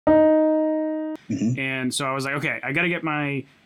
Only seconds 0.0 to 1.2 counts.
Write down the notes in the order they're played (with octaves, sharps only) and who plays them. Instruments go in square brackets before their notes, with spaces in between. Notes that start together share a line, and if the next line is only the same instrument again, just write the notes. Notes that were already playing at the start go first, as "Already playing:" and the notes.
[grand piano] D#4